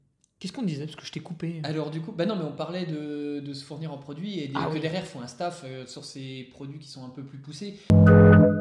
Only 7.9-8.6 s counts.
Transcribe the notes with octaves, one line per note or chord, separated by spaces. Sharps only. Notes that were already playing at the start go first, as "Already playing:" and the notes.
Already playing: G2 E3 G#3
G#4 B4